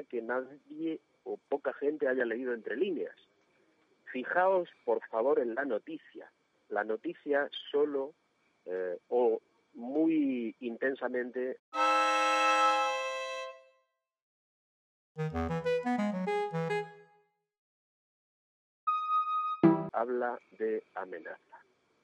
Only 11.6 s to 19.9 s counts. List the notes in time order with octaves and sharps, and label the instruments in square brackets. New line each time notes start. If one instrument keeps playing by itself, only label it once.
[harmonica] D#4 G#5 E6 [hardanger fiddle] C5 E5
[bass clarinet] D#3
E2
E3
B4
B3
G#3
F#3
G#4
E3
G#4
[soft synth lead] D#6
[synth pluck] E3 G3 E4